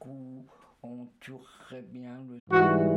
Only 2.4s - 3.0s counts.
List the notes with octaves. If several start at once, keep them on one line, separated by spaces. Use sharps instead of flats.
G#2 E3 G3 F#4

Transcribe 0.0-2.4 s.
où on tuerait bien le